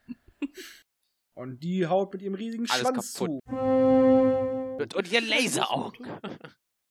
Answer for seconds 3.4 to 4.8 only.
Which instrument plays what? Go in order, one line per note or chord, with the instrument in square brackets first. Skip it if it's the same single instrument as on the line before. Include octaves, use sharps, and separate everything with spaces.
[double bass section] C4